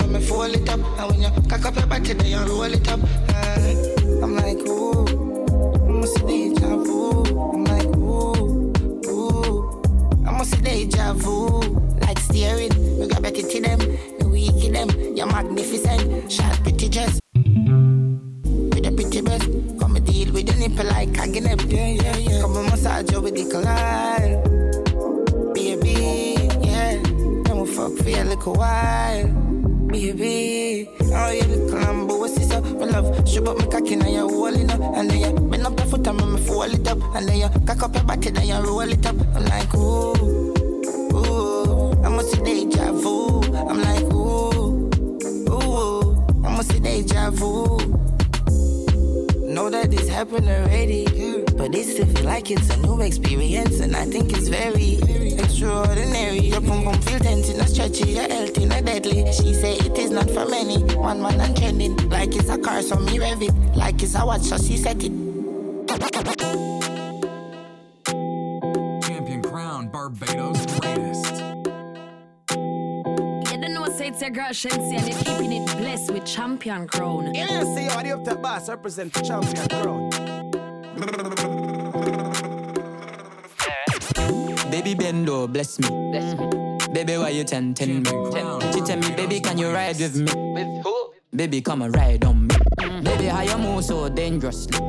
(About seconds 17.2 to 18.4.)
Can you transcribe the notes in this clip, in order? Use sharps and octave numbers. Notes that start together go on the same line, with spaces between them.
B2
G#2
A3
C3